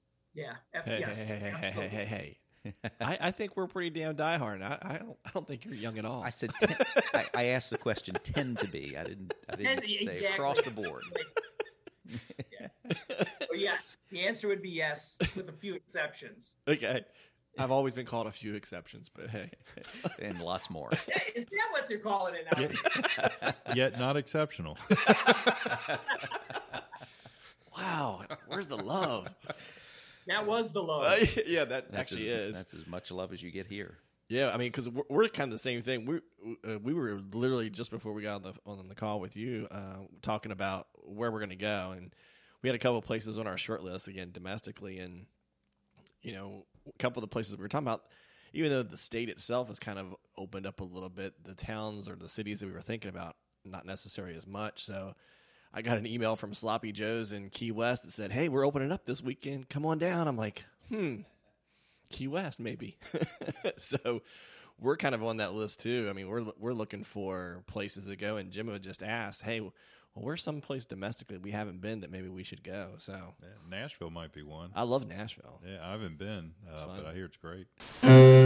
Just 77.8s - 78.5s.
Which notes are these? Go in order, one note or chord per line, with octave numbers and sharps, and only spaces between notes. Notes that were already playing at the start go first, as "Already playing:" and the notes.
C3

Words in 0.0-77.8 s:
Yeah. Uh, hey, yes, hey, hey, hey, hey, hey, hey, hey. I, I think we're pretty damn diehard. I, I don't. I don't think you're young at all. I said, ten, I, I asked the question tend to be. I didn't. I didn't say exactly. across the board. yeah. But yes, the answer would be yes, with a few exceptions. okay. I've always been called a few exceptions, but hey. and lots more. Is that what they're calling it now? Yet not exceptional. Wow, where's the love? That was the love. Uh, yeah, that That's actually as, is. That's as much love as you get here. Yeah, I mean, because we're, we're kind of the same thing. We uh, we were literally just before we got on the on the call with you, uh, talking about where we're going to go, and we had a couple places on our short list again domestically, and you know, a couple of the places we were talking about. Even though the state itself has kind of opened up a little bit, the towns or the cities that we were thinking about, not necessarily as much. So I got an email from Sloppy Joe's in Key West that said, "Hey, we're opening up this weekend. Come on down." I'm like, "Hmm, Key West, maybe." so we're kind of on that list too. I mean, we're we're looking for places to go, and Jim just ask, "Hey, well, where's some place domestically we haven't been that maybe we should go?" So Yeah, Nashville might be one. I love Nashville. Yeah, I haven't been, uh, but I hear it's great.